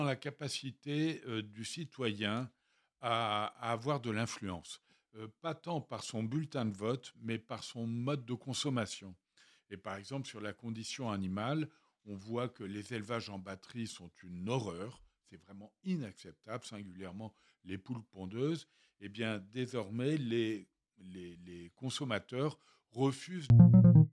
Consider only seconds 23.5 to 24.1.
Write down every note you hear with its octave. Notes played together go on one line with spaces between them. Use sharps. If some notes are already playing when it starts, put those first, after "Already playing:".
Already playing: A#2
F3
F#3
F3
D#3